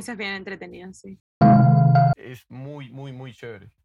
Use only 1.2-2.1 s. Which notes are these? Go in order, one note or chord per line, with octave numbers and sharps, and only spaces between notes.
C3 D#3 G#3 F5
F5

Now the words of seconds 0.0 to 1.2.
Eso es bien entretenido, sí.